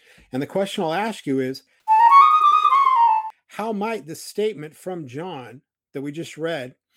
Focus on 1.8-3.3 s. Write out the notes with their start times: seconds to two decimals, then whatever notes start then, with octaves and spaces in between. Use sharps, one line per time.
1.89 A5
2.00 A#5
2.10 C#6
2.22 D#6
2.32 D#6
2.42 D6
2.53 D#6
2.65 D6
2.71 C6
2.75 C#6
2.86 C6
2.96 A#5
3.07 A5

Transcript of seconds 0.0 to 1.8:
And the question I'll ask you is